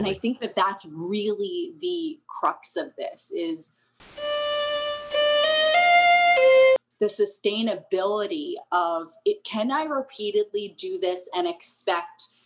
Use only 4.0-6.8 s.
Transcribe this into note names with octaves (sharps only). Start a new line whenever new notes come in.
D5
D5
D#5
F5
C5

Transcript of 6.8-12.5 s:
the sustainability of it can i repeatedly do this and expect